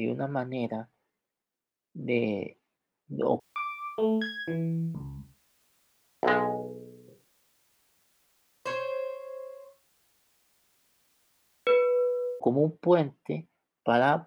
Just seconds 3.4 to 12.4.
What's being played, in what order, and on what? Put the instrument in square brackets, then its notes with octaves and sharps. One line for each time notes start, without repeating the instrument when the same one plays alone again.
[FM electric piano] D6
A3
G#6
E3
C#2
[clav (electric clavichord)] B1 G#3
[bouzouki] C5 C#5
[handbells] B4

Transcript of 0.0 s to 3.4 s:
y una manera de, o